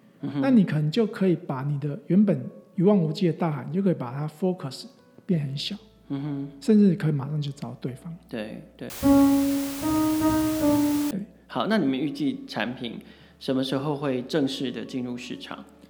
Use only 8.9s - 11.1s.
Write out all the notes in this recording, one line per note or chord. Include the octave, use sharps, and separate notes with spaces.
C#4
D#4
D#4
D4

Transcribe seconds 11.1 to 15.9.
对好，那你们预计产品什么时候会正式的进入市场？